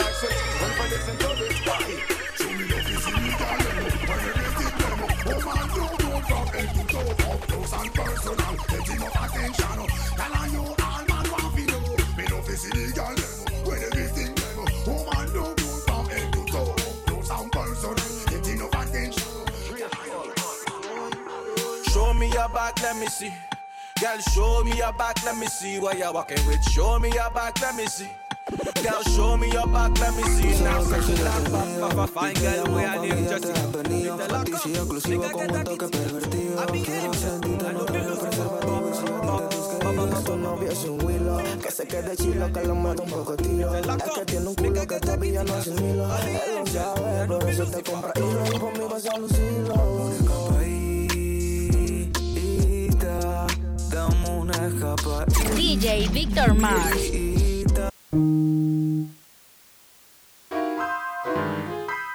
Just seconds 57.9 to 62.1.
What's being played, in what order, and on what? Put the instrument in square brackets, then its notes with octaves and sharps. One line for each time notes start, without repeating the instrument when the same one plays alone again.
[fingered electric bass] D#3
[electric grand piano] D#4 E4 F#4 G4 A#4 F5
F5 B5 C6 D#6 E6 G6
D#4 E4 F#4 B4 B5 C6
G2 D#3 E3 G#3
F4 G#4
B5 D#6 E6 G6 B6 C7